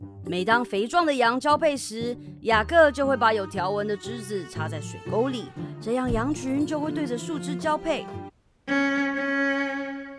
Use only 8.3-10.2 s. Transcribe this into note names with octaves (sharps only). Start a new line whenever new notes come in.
C#4
C#4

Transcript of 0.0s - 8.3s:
每当肥壮的羊交配时，雅各就会把有条纹的枝子插在水沟里，这样羊群就会对着树枝交配。